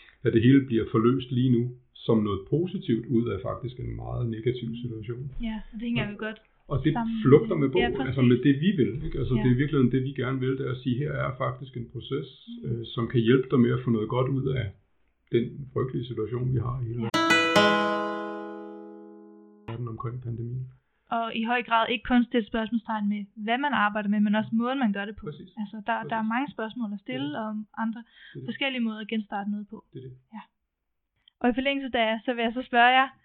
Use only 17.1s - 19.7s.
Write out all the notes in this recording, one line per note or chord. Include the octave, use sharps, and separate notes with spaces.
E4
B4
G#3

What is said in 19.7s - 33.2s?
verden omkring pandemien. Og i høj grad ikke kun stille spørgsmålstegn med, hvad man arbejder med, men også måden, man gør det på. Præcis. Altså, der, Præcis. der er mange spørgsmål at stille om andre det det. forskellige måder at genstarte noget på. Det er det. Ja. Og i forlængelse af så vil jeg så spørge jer,